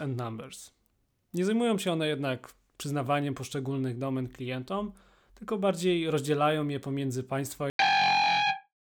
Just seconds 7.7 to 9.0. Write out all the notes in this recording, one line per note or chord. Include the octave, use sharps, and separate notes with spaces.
G5 G#5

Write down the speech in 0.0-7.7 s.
and Numbers. Nie zajmują się one jednak przyznawaniem poszczególnych domen klientom, tylko bardziej rozdzielają je pomiędzy państwa